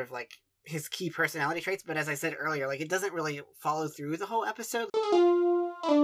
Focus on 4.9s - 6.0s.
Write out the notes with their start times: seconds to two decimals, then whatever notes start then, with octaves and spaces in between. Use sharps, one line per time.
4.94 A4
5.03 G#4
5.12 F4
5.83 E4
5.89 D4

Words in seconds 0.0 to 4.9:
of like his key personality traits. But as I said earlier, like it doesn't really follow through the whole episode.